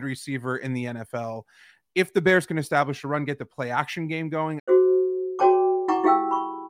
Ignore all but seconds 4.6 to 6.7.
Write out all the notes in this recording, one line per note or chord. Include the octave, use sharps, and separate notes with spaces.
F#4 G#4 C5
F#4 G#4 C#5 G5 A5 D6
E4 F#5 G#5 A#5 C#6 D6
E4 G4 G#4 F5 G5 E6
B5 C#6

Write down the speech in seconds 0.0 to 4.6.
receiver in the NFL. if the Bears can establish a run, get the play action game going,